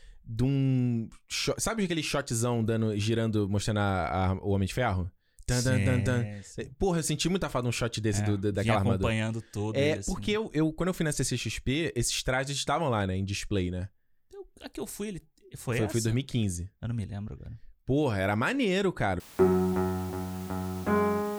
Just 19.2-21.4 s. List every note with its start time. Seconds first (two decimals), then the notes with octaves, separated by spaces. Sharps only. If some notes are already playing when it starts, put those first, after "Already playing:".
19.39 F#2 F#3
19.76 F#2
20.13 F#2
20.50 F#2
20.86 F#2 G#3